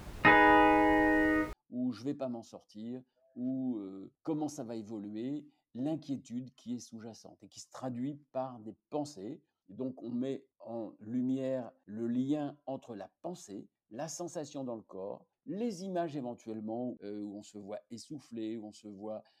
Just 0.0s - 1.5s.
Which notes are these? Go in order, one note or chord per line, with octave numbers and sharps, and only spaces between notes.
D#4 G#4 B4